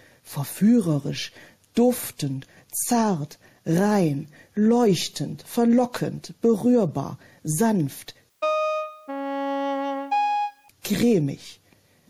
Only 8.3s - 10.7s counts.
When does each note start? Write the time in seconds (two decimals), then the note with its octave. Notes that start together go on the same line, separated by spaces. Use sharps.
8.43 D#5
9.09 C#4
10.12 G#5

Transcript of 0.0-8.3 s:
Verführerisch, duftend, zart, rein, leuchtend, verlockend, berührbar, sanft,